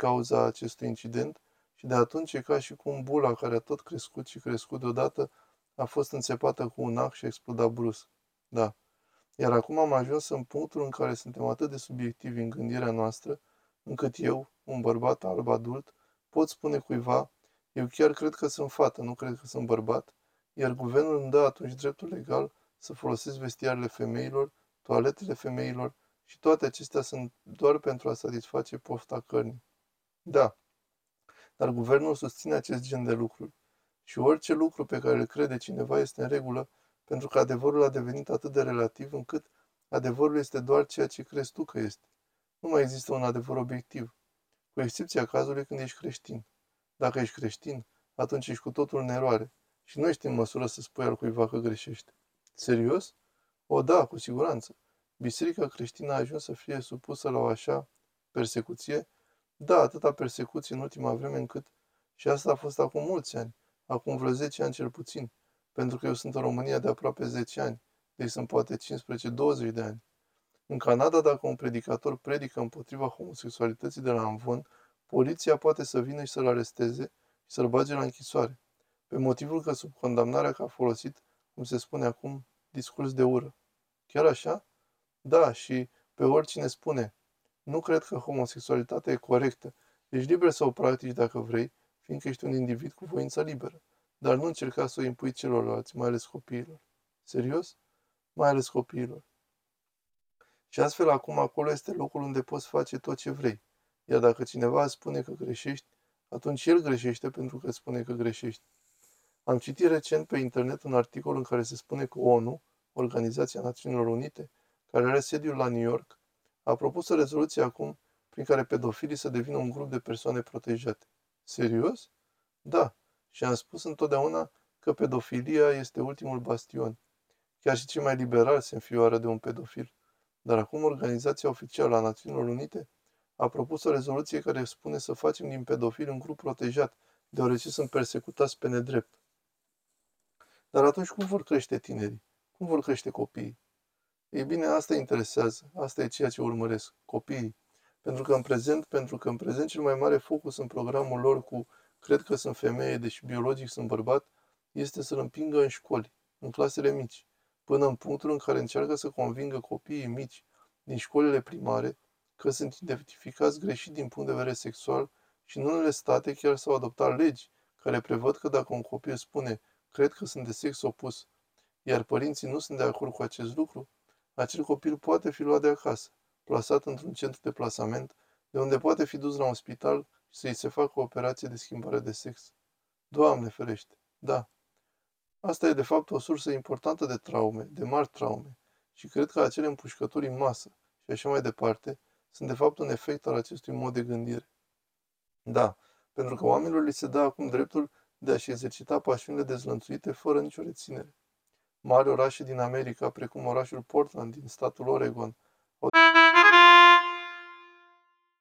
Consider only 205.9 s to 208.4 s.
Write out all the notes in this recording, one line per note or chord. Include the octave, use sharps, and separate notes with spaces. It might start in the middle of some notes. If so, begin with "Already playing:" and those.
E4
E4
F4
G#4
F4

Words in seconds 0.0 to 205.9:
cauza acestui incident și de atunci e ca și cum bula care a tot crescut și crescut deodată a fost înțepată cu un ac și a explodat brusc. Da. Iar acum am ajuns în punctul în care suntem atât de subiectivi în gândirea noastră, încât eu, un bărbat alb adult, pot spune cuiva, eu chiar cred că sunt fată, nu cred că sunt bărbat, iar guvernul îmi dă atunci dreptul legal să folosesc vestiarele femeilor, toaletele femeilor și toate acestea sunt doar pentru a satisface pofta cărnii. Da, dar guvernul susține acest gen de lucruri. Și orice lucru pe care îl crede cineva este în regulă, pentru că adevărul a devenit atât de relativ încât adevărul este doar ceea ce crezi tu că este. Nu mai există un adevăr obiectiv, cu excepția cazului când ești creștin. Dacă ești creștin, atunci ești cu totul în eroare și nu ești în măsură să spui al cuiva că greșește. Serios? O, da, cu siguranță. Biserica creștină a ajuns să fie supusă la o așa persecuție? Da, atâta persecuție în ultima vreme încât și asta a fost acum mulți ani, acum vreo 10 ani cel puțin, pentru că eu sunt în România de aproape 10 ani, deci sunt poate 15-20 de ani. În Canada, dacă un predicator predică împotriva homosexualității de la Amvon, poliția poate să vină și să-l aresteze și să-l bage la închisoare pe motivul că sub condamnarea că a folosit, cum se spune acum, discurs de ură. Chiar așa? Da, și pe oricine spune, nu cred că homosexualitatea e corectă, ești liber să o practici dacă vrei, fiindcă ești un individ cu voință liberă, dar nu încerca să o impui celorlalți, mai ales copiilor. Serios? Mai ales copiilor. Și astfel acum acolo este locul unde poți face tot ce vrei. Iar dacă cineva îți spune că greșești, atunci el greșește pentru că îți spune că greșești. Am citit recent pe internet un articol în care se spune că ONU, Organizația Națiunilor Unite, care are sediul la New York, a propus o rezoluție acum prin care pedofilii să devină un grup de persoane protejate. Serios? Da. Și am spus întotdeauna că pedofilia este ultimul bastion. Chiar și cei mai liberali se înfioară de un pedofil. Dar acum Organizația Oficială a Națiunilor Unite a propus o rezoluție care spune să facem din pedofil un grup protejat, deoarece sunt persecutați pe nedrept. Dar atunci cum vor crește tinerii? Cum vor crește copiii? Ei bine, asta interesează, asta e ceea ce urmăresc, copiii. Pentru că în prezent, pentru că în prezent cel mai mare focus în programul lor cu cred că sunt femeie, deși biologic sunt bărbat, este să-l împingă în școli, în clasele mici, până în punctul în care încearcă să convingă copiii mici din școlile primare că sunt identificați greșit din punct de vedere sexual și în unele state chiar s-au adoptat legi care prevăd că dacă un copil spune cred că sunt de sex opus, iar părinții nu sunt de acord cu acest lucru, acel copil poate fi luat de acasă, plasat într-un centru de plasament, de unde poate fi dus la un spital și să-i se facă o operație de schimbare de sex. Doamne ferește, da. Asta e de fapt o sursă importantă de traume, de mari traume, și cred că acele împușcături în masă și așa mai departe sunt de fapt un efect al acestui mod de gândire. Da, pentru că oamenilor li se dă acum dreptul de a-și exercita pasiunile dezlănțuite fără nicio reținere. Mari orașe din America, precum orașul Portland din statul Oregon, au